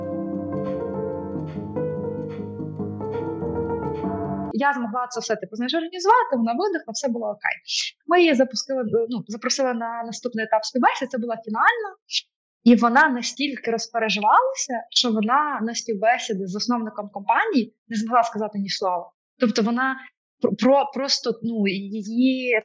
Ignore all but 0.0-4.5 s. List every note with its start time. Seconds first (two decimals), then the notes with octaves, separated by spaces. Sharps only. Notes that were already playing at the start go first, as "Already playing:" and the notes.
Already playing: G2 E3 C5
0.12 E3
0.33 G2
0.52 D3 C5
0.66 C5
0.73 F2
0.80 A#4
0.93 D3 A4
1.15 F2
1.35 D#3
1.56 G#2
1.76 D#3 B4
1.97 G#2
2.03 A#4
2.17 D#3
2.39 G#2
2.59 D#3
2.79 G#2
3.00 C#3 A4
3.14 A#4
3.20 E3
3.27 A#4
3.41 E2 A#4
3.55 A#4
3.62 E2
3.69 A#4
3.83 D3 A4
4.03 G2
4.24 D3